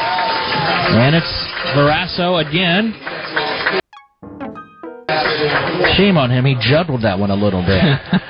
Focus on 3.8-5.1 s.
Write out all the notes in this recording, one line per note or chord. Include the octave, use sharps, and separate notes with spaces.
G#5 C#6
E1 A1 G2
A3 C4 C#4
D#6 G6
B3 E4 A#4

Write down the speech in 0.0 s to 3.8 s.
And it's Verasso again.